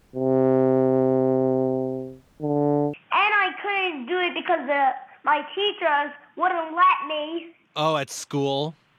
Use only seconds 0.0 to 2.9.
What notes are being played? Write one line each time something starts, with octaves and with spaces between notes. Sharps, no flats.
C3
D3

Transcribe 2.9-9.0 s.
I couldn't do it because the my teachers wouldn't let me. Oh, at school?